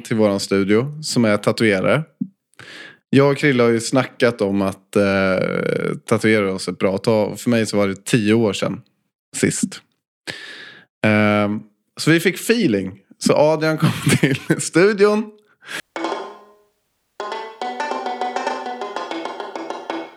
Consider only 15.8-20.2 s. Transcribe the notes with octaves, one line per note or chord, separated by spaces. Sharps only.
E3
F3
G#3
G#3
A3
B3
D4
C4
B3
B3
C4
D4
C4
B3
G#3
F3
E3
F3
G#3
E3
F3
E3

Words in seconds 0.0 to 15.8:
till våran studio som är tatuerare. Jag och Krilla har ju snackat om att eh, tatuera oss ett bra tag. För mig så var det tio år sedan sist. Eh, så vi fick feeling. Så Adrian kom till studion.